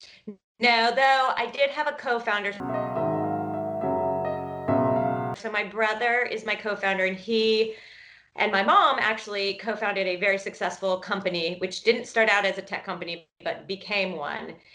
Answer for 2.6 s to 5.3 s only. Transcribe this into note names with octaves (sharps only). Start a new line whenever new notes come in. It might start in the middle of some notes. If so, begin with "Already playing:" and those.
Already playing: C#2 B2 F#3
E5
D#5
G#2 D#3 F#3 E5
E5
F5
E5
F#2 C#3 F#3 E5
D#5
C#2 B2 F#3 E5
F5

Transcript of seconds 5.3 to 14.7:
So my brother is my co-founder and he and my mom actually co founded a very successful company, which didn't start out as a tech company, but became one.